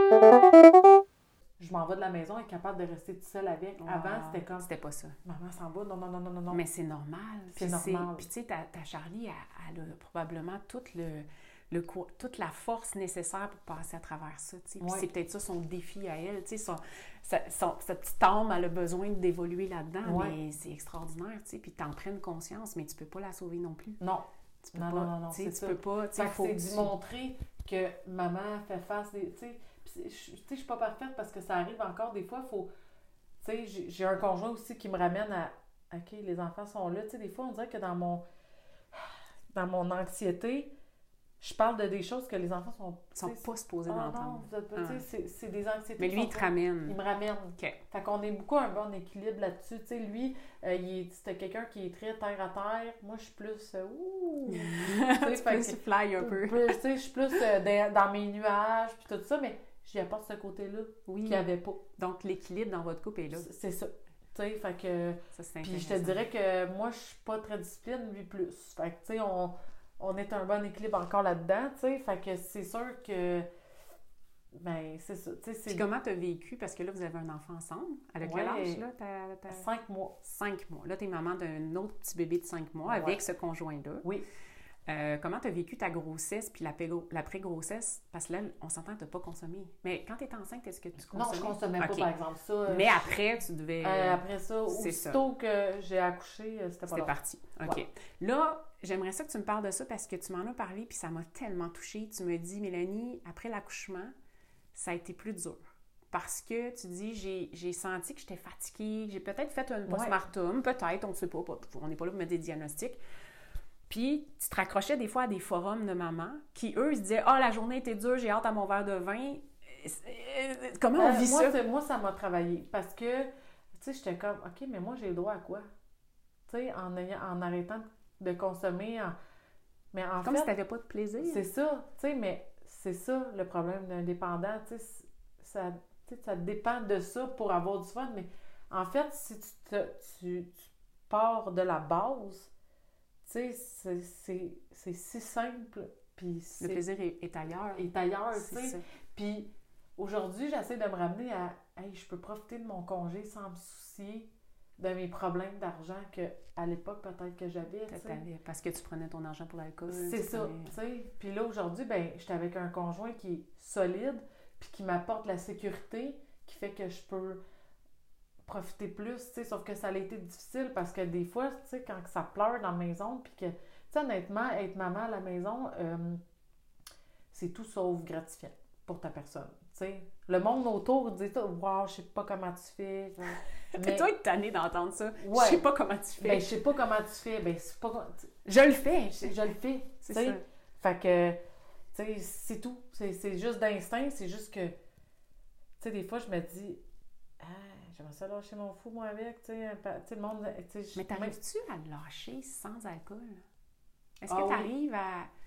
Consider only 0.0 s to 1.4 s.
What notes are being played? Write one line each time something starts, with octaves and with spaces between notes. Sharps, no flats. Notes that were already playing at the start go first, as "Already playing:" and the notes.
Already playing: G4
A3
A3
B3
F#4
E4
E4
F#4
G4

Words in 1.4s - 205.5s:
Je m'en vais de la maison, elle est capable de rester toute seule avec. Avant, c'était comme C'était pas ça. Maman s'en va. Non, non, non, non, non. Mais c'est normal. C'est Puis normal. Puis tu sais, ta, ta Charlie, elle, elle a probablement toute, le, le, toute la force nécessaire pour passer à travers ça. Puis c'est peut-être ça son défi à elle. tu sais, Son, sa, son- sa petite âme, elle a besoin d'évoluer là-dedans. Mais c'est extraordinaire. Puis t'en prennes conscience, mais tu peux pas la sauver non plus. Non. Tu peux Non, pas, non, non, non, tu ça. peux pas. Fait faut c'est que montrer que maman fait face des. Tu sais, je suis pas parfaite parce que ça arrive encore des fois. Faut, tu sais, j'ai j'ai un conjoint aussi qui me ramène à. OK, les enfants sont là. Tu sais, des fois, on dirait que dans mon. Dans mon anxiété, je parle de des choses que les enfants sont. Ils sont pas supposés Ah non, d'entendre. vous. Tu sais, Ah. c'est- c'est des anxiétés. Mais lui, il te ramène. Il me ramène. OK. Fait qu'on est beaucoup un bon équilibre là-dessus. Tu sais, lui, euh, il c'était quelqu'un qui est très terre à terre. Moi, je suis plus. euh, ouh! Tu que- se fly un peu. plus, tu sais, je suis plus euh, dans, mes nuages, puis tout ça, mais j'y apporte ce côté-là Oui. qu'il n'y avait pas. Donc l'équilibre dans votre couple est là. C'est ça. Tu sais, fait que. Ça, c'est Puis je te dirais que moi, je suis pas très discipline, lui plus. Fait que, tu sais, on, on est un bon équilibre encore là-dedans, tu sais. Fait que c'est sûr que. Ben, c'est ça. Tu sais, Puis c'est comment tu as vécu? Parce que là, vous avez un enfant ensemble. A quel âge, là? cinq mois. Cinq mois. Là, tu es maman d'un autre petit bébé de cinq mois Ouais. avec ce conjoint-là. Oui. Euh, comment tu as vécu ta grossesse puis l'après- l'après-grossesse? Parce que là, on s'entend que tu n'as pas consommé. Mais quand tu étais enceinte, est-ce que tu consommais? Non, je consommais? pas, par exemple. Ça, euh, Mais après, tu devais... euh, après ça, aussitôt que j'ai accouché, c'était pas C'était parti. OK. Ouais. Là, j'aimerais ça que tu me parles de ça parce que tu m'en as parlé puis ça m'a tellement touchée. Tu me dis, Mélanie, après l'accouchement, ça a été plus dur. Parce que tu dis, j'ai, senti que j'étais fatiguée, j'ai peut-être fait un postpartum, peut-être, on ne sait pas, pas- on n'est pas là pour mettre des diagnostics. Puis, tu te raccrochais des fois à des forums de mamans qui, eux, se disaient Ah, la journée était dure, j'ai hâte à mon verre de vin. Euh, Comment on Euh, vit moi, ça? Moi, ça m'a travaillé parce que, tu sais, j'étais comme, OK, mais moi, j'ai le droit à quoi? Tu sais, en, ayant- en arrêtant de consommer. en- Mais en Comme si fait, tu n'avais pas de plaisir. c'est ça, tu sais, mais c'est ça le problème d'un dépendant, tu sais, ça, dépend de ça pour avoir du fun, mais en fait, si tu, te- tu, tu pars de la base, tu sais, c'est- si simple, puis Le plaisir est, est ailleurs. est ailleurs, tu sais. Puis aujourd'hui, j'essaie de me ramener à Hey, je peux profiter de mon congé sans me soucier de mes problèmes d'argent que à l'époque peut-être que j'avais. Parce que tu prenais ton argent pour l'alcool. C'est ça, prenais- tu sais. Puis là, aujourd'hui, ben, j'étais avec un conjoint qui est solide, puis qui m'apporte la sécurité, qui fait que je peux profiter plus, tu sais. Sauf que ça a été difficile parce que des fois, tu sais, quand ça pleure dans la maison, puis que, tu sais, honnêtement, être maman à la maison, euh, c'est tout sauf gratifiant pour ta personne, tu sais. Le monde autour dit wow, je sais pas comment tu fais. Mais toi, être tannée d'entendre ça. Ouais. Je sais pas comment tu fais. ben, je sais pas comment tu fais, ben, c'est pas. je le fais. Je, je le fais. C'est ça. Fait que, tu sais, c'est tout. C'est c'est juste d'instinct, c'est juste que, tu sais, des fois, je me dis, ah, j'aimerais ça lâcher mon fou, moi, avec, tu sais, le monde, tu sais, je- Mais t'arrives-tu à le lâcher sans alcool? Est-ce Ah que oui. t'arrives à.